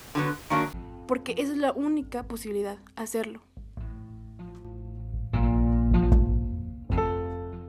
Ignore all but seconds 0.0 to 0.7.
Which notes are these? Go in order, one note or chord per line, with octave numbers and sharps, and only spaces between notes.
D3 F#3 B3
D#3 F#3 A#3 D4 F#4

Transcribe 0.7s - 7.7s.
porque esa es la única posibilidad, hacerlo.